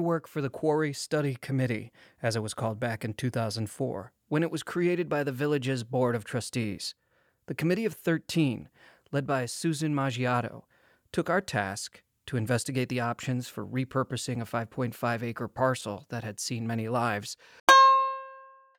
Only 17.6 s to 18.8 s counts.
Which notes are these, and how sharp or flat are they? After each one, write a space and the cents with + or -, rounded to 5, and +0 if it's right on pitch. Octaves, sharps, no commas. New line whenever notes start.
C5 +35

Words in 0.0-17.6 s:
work for the Quarry Study Committee, as it was called back in 2004, when it was created by the village's Board of Trustees. The Committee of 13, led by Susan Maggiato, took our task to investigate the options for repurposing a 5.5 acre parcel that had seen many lives